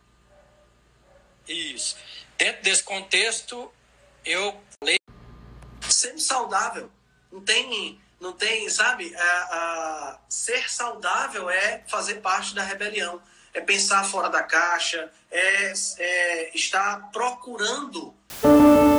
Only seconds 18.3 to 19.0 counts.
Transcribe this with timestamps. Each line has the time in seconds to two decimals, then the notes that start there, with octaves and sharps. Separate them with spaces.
18.44 D4 A4
18.60 D4
18.75 D4